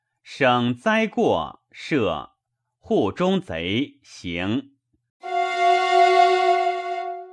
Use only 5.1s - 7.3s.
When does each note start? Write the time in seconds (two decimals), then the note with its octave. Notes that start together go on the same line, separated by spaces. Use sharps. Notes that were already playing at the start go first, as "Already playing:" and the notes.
5.26 F#4 F5